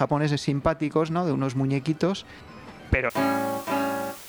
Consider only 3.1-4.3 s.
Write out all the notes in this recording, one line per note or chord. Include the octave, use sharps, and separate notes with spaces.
A2 G3 C#4
A2 G3 C#4